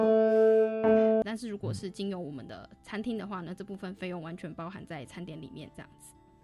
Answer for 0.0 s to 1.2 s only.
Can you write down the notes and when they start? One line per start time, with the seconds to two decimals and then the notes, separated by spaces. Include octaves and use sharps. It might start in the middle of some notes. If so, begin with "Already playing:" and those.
Already playing: A3
0.28 A4
0.84 A3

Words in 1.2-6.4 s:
但是如果是经由我们的餐厅的话呢，这部分费用完全包含在餐点里面这样子。